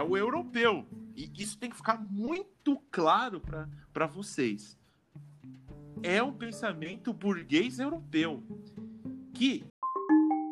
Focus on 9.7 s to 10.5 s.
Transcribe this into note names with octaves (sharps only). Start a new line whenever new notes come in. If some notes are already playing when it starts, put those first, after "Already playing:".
C6
G4
D#4
G5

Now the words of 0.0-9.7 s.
o europeu. E isso tem que ficar muito claro para vocês. É um pensamento burguês europeu que